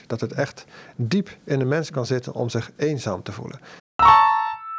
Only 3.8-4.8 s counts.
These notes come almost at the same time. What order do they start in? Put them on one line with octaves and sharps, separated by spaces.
E6 A#5 C#6 A5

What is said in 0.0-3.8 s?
Dat het echt diep in de mens kan zitten om zich eenzaam te voelen.